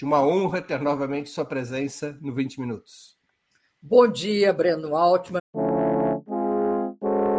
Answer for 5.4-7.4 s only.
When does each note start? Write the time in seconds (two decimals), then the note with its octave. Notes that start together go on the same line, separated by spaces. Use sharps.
5.54 D3 F3 A3 C#4 E4
6.29 G#3 C4 F4 G#4
7.03 G#3 C#4 F#4 A4 C5